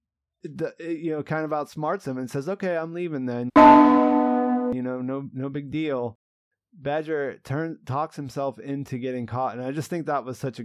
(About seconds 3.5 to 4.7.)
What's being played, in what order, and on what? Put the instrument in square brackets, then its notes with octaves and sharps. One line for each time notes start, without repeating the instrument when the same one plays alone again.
[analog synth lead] B3 [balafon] D4 D#5 A5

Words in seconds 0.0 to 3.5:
you know, kind of outsmarts him and says, "Okay, I'm leaving then.